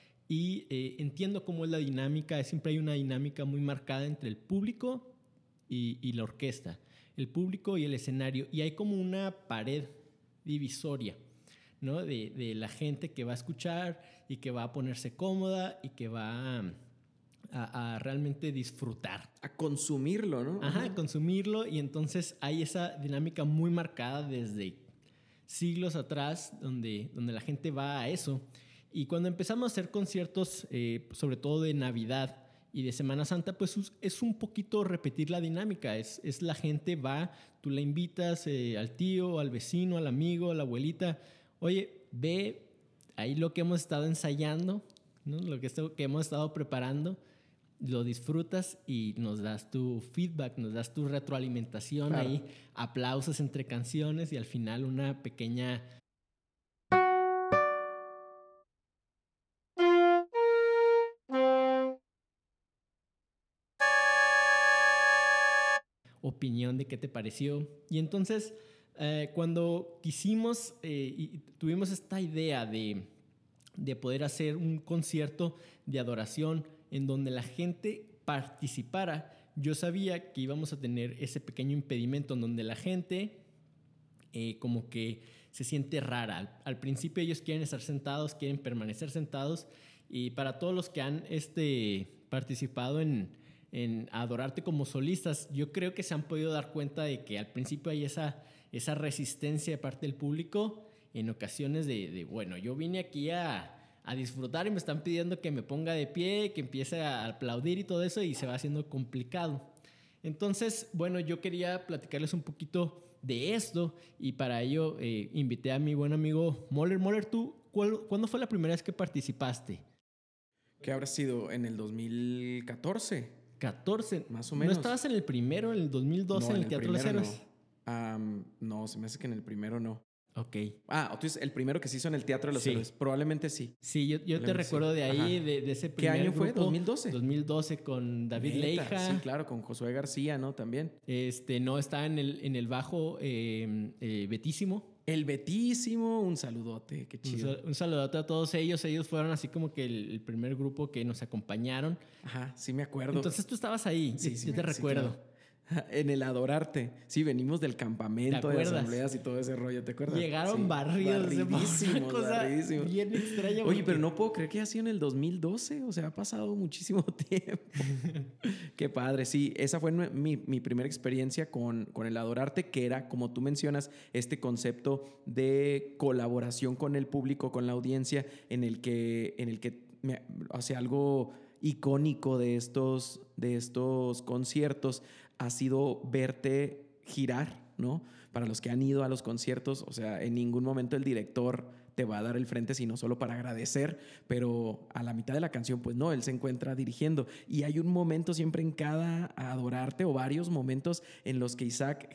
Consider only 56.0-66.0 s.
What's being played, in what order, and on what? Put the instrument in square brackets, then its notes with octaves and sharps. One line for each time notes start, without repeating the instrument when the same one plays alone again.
[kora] F#4 F#5
D5
[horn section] F4
A#4
C4
[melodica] C#5 D5 G#5